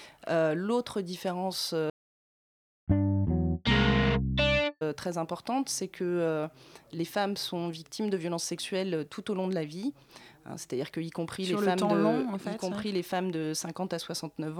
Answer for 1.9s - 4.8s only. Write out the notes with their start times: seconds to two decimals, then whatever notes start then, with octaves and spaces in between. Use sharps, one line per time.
2.90 G2 D4
3.27 E2 F#3
3.67 C2 G#3 A#3
4.39 D4